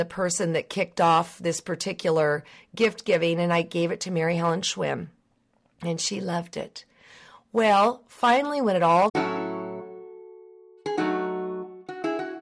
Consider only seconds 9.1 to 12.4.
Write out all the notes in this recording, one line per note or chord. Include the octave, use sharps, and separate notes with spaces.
A2 F#3 C#4 E4 F#4 A4
G#4
F#3 A3 D#4 F#4
F#4
E4 G#4
F#4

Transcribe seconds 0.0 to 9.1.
person that kicked off this particular gift giving, and I gave it to Mary Helen Schwinn, and she loved it. Well, finally, when it all